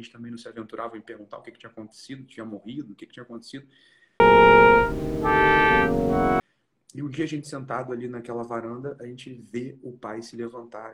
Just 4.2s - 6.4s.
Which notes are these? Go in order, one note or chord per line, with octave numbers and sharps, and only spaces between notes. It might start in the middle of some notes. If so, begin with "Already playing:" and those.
Already playing: A#2 F#3 A3 C4 G#4 A#4
D2 C3 D#3
G4 A4
E2 C#3 F#3 A#3
E4 F#4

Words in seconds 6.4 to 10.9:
E um dia a gente sentado ali naquela varanda, a gente vê o pai se levantar,